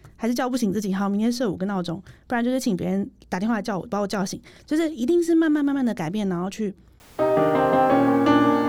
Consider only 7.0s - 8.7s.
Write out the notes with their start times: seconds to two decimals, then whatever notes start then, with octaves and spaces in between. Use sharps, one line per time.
7.19 C3 D#4
7.37 D#3 D4
7.54 C3 C4
7.72 D#3 C4
7.89 A#2 C#4
8.08 A#2
8.26 A#2 D4
8.44 A#2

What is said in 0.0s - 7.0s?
还是叫不醒自己。好，明天设五个闹钟，不然就是请别人打电话叫我，把我叫醒。就是一定是慢慢慢慢的改变，然后去